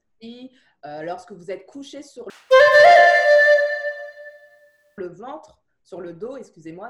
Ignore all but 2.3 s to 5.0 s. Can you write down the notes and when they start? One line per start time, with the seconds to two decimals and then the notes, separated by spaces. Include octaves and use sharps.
2.51 C5
2.60 D5
2.72 D5
2.84 F5
2.96 D5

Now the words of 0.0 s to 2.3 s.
si euh, lorsque vous êtes couché sur